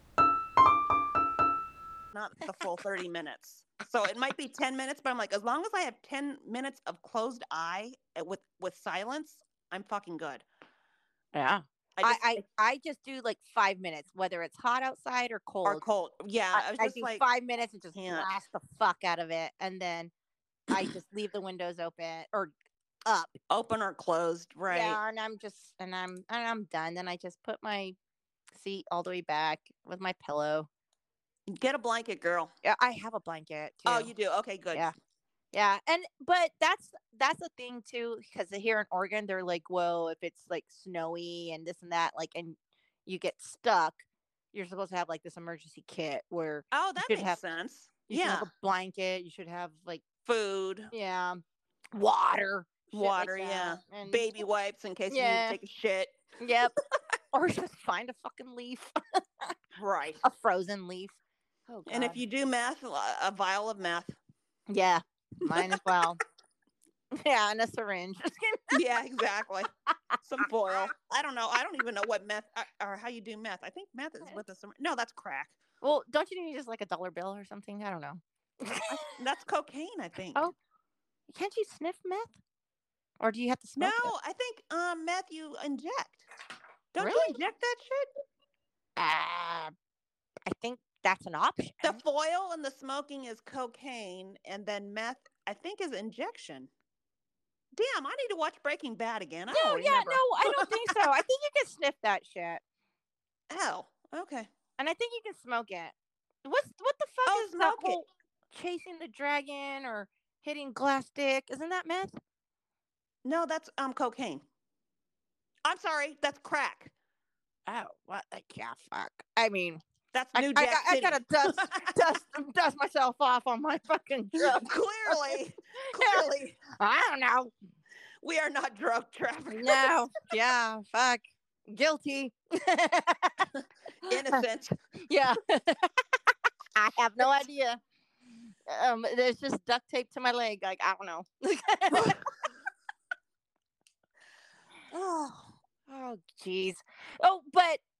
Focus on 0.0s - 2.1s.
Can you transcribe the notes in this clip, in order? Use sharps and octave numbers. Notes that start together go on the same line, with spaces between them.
E6
C6
D6
D6
E6
E6